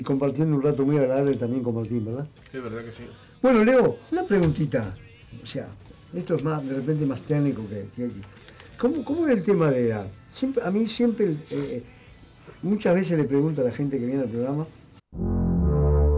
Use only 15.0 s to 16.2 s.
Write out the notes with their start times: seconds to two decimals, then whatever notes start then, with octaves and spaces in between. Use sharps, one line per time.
15.16 F1
15.61 D2